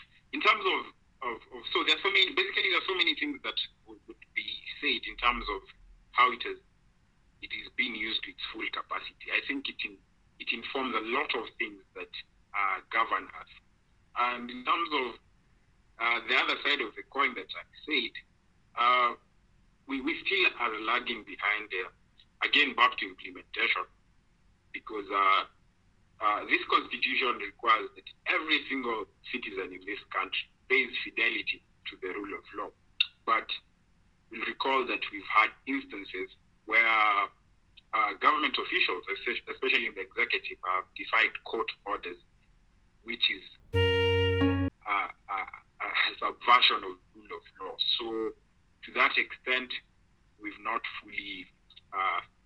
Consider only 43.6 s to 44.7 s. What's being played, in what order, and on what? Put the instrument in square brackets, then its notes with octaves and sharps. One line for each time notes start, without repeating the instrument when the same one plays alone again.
[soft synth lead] F#2 [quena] A#4
[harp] C#4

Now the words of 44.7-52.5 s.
uh, uh, a subversion of rule of law. So, to that extent, we've not fully uh,